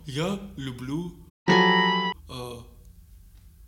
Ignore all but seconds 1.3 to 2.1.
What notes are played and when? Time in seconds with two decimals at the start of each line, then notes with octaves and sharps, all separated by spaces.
1.48 F3 F#3 G4 A4 G#5 A#5 B5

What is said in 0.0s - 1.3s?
Я люблю